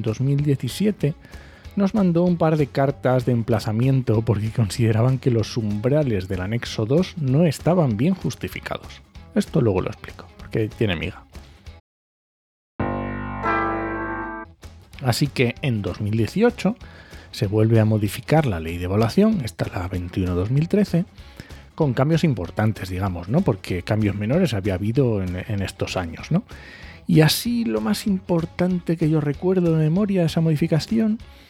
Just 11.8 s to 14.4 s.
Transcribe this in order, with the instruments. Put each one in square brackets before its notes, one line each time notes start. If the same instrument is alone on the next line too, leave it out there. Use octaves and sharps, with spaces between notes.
[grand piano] G1
[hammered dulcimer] A3 E4 G4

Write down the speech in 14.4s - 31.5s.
Así que en 2018 se vuelve a modificar la ley de evaluación, esta la 21-2013, con cambios importantes, digamos, ¿no? Porque cambios menores había habido en, en, estos años, ¿no? Y así lo más importante que yo recuerdo de memoria de esa modificación